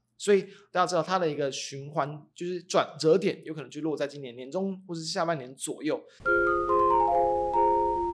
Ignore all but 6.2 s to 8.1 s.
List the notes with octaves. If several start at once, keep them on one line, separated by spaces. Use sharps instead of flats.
F4 G#4 C5 F6
D#6
F4 G#4 C5 C6
C6
A#5
G#5
F5
F4 G#4 C5 G#5
F4 G#4 C5 A#5
F4